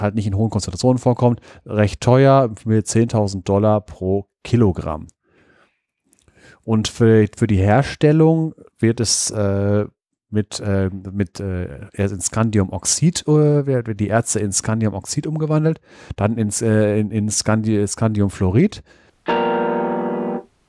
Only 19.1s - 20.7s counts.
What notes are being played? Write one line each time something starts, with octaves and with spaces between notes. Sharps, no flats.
F3 G3 A#3 B3 G4 A#4